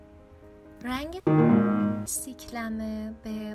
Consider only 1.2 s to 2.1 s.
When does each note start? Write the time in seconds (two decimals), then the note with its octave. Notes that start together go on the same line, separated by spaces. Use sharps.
1.27 D#3
1.38 A#2
1.49 G#2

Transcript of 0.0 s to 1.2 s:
رنگ